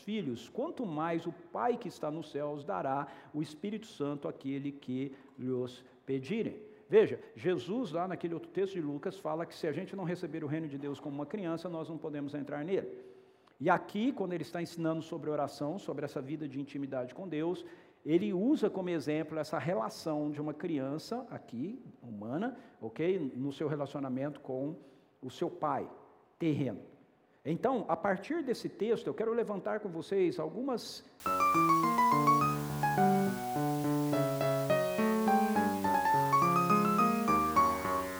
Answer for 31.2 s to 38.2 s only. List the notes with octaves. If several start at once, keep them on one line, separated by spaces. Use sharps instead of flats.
F#2 E6
D6
E3 D6
C#6
A#3 C6
B5
D3 C6
C#6
D2 D#6
D2
G#5
G3 F#5
B2
D3
D3
C#3 E5
C#3 E5
F#3 D#5
A3
G#3 G5
G2 G#5
F#2 A5
G#5
A5
C#3
C#6
F3 D6
D#6
G#3 D#6
E6
A#3 D#6
D#2 D6
F#2 C#6
F#2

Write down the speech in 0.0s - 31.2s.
filhos, quanto mais o Pai que está nos céus dará o Espírito Santo àquele que lhes pedirem. Veja, Jesus, lá naquele outro texto de Lucas, fala que se a gente não receber o reino de Deus como uma criança, nós não podemos entrar nele. E aqui, quando ele está ensinando sobre oração, sobre essa vida de intimidade com Deus, ele usa como exemplo essa relação de uma criança aqui, humana, ok? No seu relacionamento com o seu pai, terreno. Então, a partir desse texto, eu quero levantar com vocês algumas